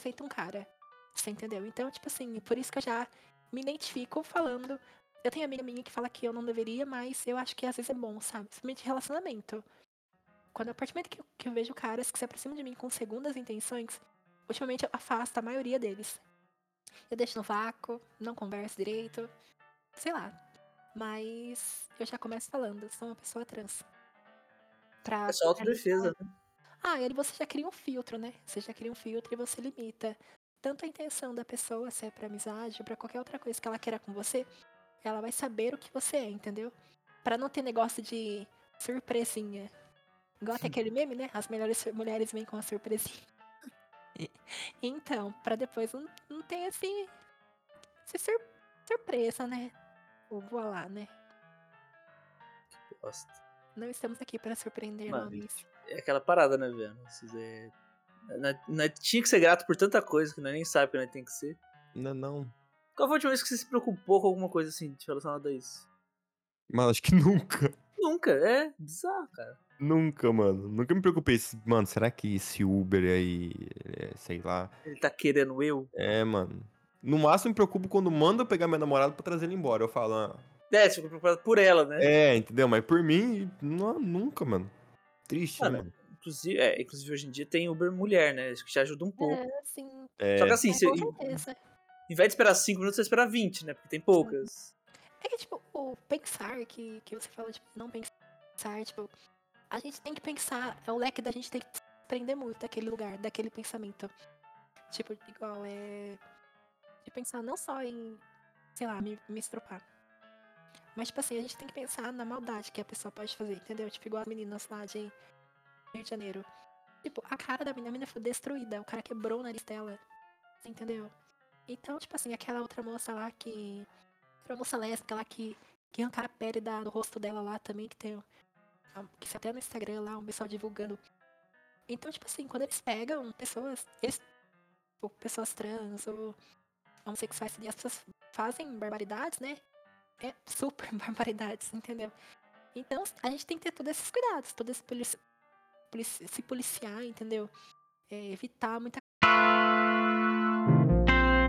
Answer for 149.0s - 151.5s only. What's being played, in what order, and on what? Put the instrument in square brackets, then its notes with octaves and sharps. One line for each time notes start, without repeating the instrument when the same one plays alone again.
[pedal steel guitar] A3 F4 B4 [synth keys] C#6 E6 F#6
[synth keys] A2 C3 D#3
A#1 F3
[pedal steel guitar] C4 C5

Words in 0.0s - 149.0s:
feito um cara. Você entendeu? Então, tipo assim, por isso que eu já me identifico falando. Eu tenho amiga minha que fala que eu não deveria, mas eu acho que às vezes é bom, sabe? Principalmente relacionamento. Quando a partir do momento que eu, que eu vejo caras que se aproximam de mim com segundas intenções, ultimamente eu afasto a maioria deles. Eu deixo no vácuo, não converso direito, sei lá. Mas eu já começo falando, sou uma pessoa trans. Pra é só autodefesa, né? ah, e aí você já cria um filtro, né? Você já cria um filtro e você limita tanto a intenção da pessoa, se é pra amizade ou pra qualquer outra coisa que ela queira com você, ela vai saber o que você é, entendeu? Pra não ter negócio de surpresinha. Igual até aquele meme, né? As melhores mulheres vêm com a surpresinha. Então, pra depois não, não ter esse, esse sur- surpresa, né? Ou voilá, né? Bosta. Não estamos aqui para surpreender nomes. É aquela parada, né, velho? É... nós- nós tinha que ser grato por tanta coisa que nós nem sabe que nós tem que ser. Não, não. Qual foi a última vez que você se preocupou com alguma coisa assim relacionada a isso? Mas acho que nunca. Nunca, é bizarro, cara. Nunca, mano. Nunca me preocupei. Mano, será que esse Uber aí, é, sei lá. Ele tá querendo eu. É, mano. No máximo me preocupo quando manda eu pegar minha namorada pra trazer ele embora. Eu falo, ah, É, você ficou preocupado por ela, né? é, entendeu? Mas por mim, não, nunca, mano. Triste, Mano, né, mano? Inclusive, é, inclusive hoje em dia tem Uber mulher, né? Acho que te ajuda um pouco. É, assim, É, Só que assim, é, você. Em vez de esperar 5 minutos, você espera 20, né? Porque tem poucas. É que, tipo, o pensar que, que você falou, tipo, não pensar, tipo, a gente tem que pensar, é o leque da gente tem que aprender muito daquele lugar, daquele pensamento. Tipo, igual, é. De pensar não só em, sei lá, me, me estropar. Mas, tipo assim, a gente tem que pensar na maldade que a pessoa pode fazer, entendeu? Tipo, igual as meninas lá de Rio de Janeiro. Tipo, a cara da menina, a menina foi destruída, o cara quebrou o nariz dela. Entendeu? Então, tipo assim, aquela outra moça lá que. Era uma moça lésbica lá que, que arrancaram a pele da, do rosto dela lá também, que tem. Que se até no Instagram lá, um pessoal divulgando. Então, tipo assim, quando eles pegam pessoas. Eles, tipo, pessoas trans ou homossexuais, e as pessoas fazem barbaridades, né? É super barbaridades, entendeu? Então, a gente tem que ter todos esses cuidados, todo esse polici polici- se policiar, entendeu? É, evitar muita